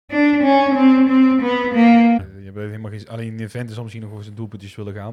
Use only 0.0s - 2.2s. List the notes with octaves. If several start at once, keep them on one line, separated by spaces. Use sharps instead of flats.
D4
C#4
C4
C4
B3
A#3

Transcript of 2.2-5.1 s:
Je bent helemaal geen, alleen de Venten zal misschien nog voor zijn doelpuntjes willen gaan,